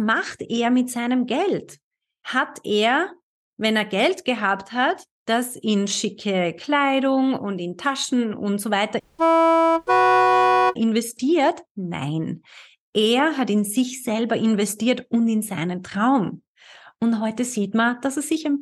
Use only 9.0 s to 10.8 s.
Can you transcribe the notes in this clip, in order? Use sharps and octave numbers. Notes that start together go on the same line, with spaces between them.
E4
F#4 B4